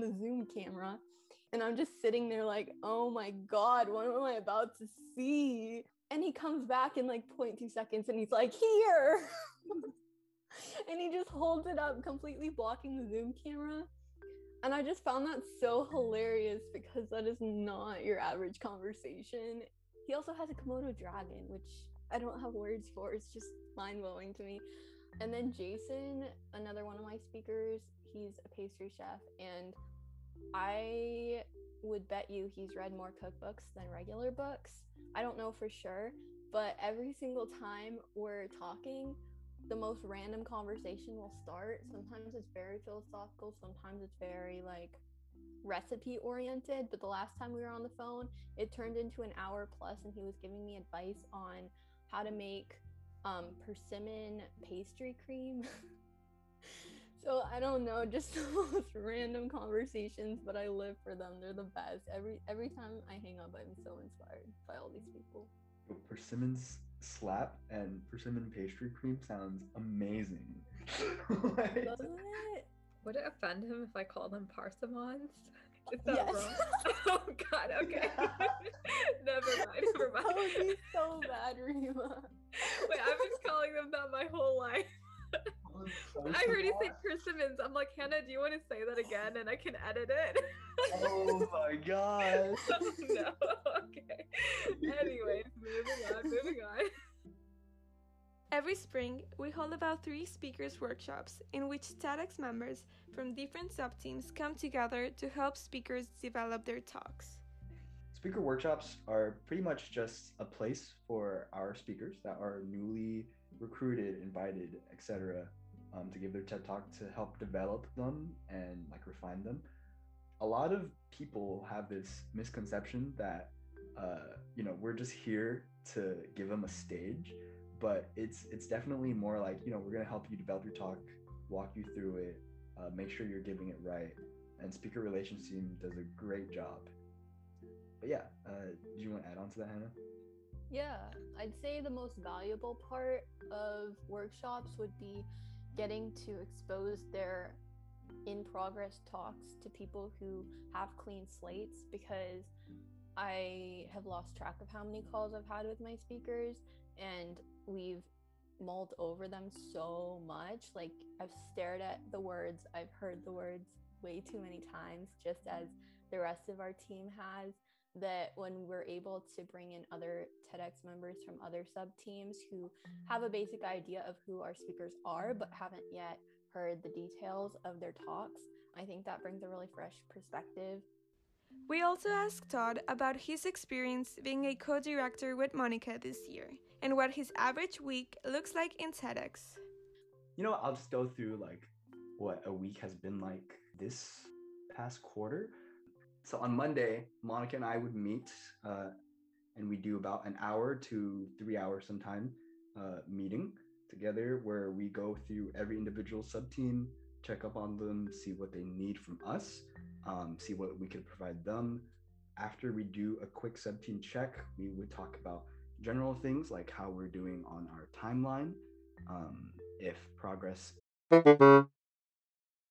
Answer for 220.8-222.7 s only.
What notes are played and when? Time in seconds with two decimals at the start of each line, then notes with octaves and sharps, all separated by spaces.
221.12 E3
221.26 D3
221.40 C#3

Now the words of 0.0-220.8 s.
the Zoom camera. And I'm just sitting there like, oh my God, what am I about to see? And he comes back in like 0.2 seconds and he's like, Here. and he just holds it up, completely blocking the Zoom camera. And I just found that so hilarious because that is not your average conversation. He also has a Komodo dragon, which I don't have words for. It's just mind blowing to me. And then Jason, another one of my speakers, he's a pastry chef, and I would bet you he's read more cookbooks than regular books. I don't know for sure, but every single time we're talking, the most random conversation will start. Sometimes it's very philosophical, sometimes it's very like recipe oriented. But the last time we were on the phone, it turned into an hour plus, and he was giving me advice on how to make um, persimmon pastry cream. so I don't know, just the most random conversations, but I live for them. They're the best. Every every time I hang up, I'm so inspired by all these people. Persimmon's slap and persimmon pastry cream sounds amazing. Doesn't it? Would it offend him if I called them parsimons? Is that Yes. wrong? oh God. Okay. never mind. Never mind. That would be so bad, Rima. Wait, I've been calling them that my whole life. I heard you say persimmons. I'm like, Hannah, do you want to say that again? And I can edit it. Oh my god. oh, no. Okay. Anyways, moving on. Moving on. Every spring, we hold about three speakers workshops in which TEDx members from different sub-teams come together to help speakers develop their talks. Speaker workshops are pretty much just a place for our speakers that are newly recruited, invited, etc., um, to give their TED talk to help develop them and like refine them. A lot of people have this misconception that uh, you know we're just here to give them a stage, but it's it's definitely more like you know we're gonna help you develop your talk, walk you through it, uh, make sure you're giving it right, and speaker relations team does a great job but yeah, uh, do you want to add on to that, Hannah? Yeah, I'd say the most valuable part of workshops would be getting to expose their in progress talks to people who have clean slates because I have lost track of how many calls I've had with my speakers and we've mulled over them so much. Like I've stared at the words, I've heard the words way too many times, just as the rest of our team has that when we're able to bring in other TEDx members from other sub teams who have a basic idea of who our speakers are, but haven't yet heard the details of their talks, I think that brings a really fresh perspective. We also asked Todd about his experience being a co director with Monica this year and what his average week looks like in TEDx. You know, I'll just go through like what a week has been like this past quarter. So on Monday, Monica and I would meet, uh, and we do about an hour to three hours sometime uh, meeting together where we go through every individual sub team, check up on them, see what they need from us, um, see what we could provide them. After we do a quick sub team check, we would talk about general things like how we're doing on our timeline, um, if progress